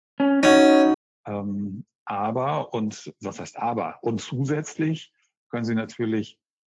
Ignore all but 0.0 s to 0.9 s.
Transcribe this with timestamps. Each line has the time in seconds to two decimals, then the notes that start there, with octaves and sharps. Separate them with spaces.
0.20 C#4
0.43 C#4 D#4 F#4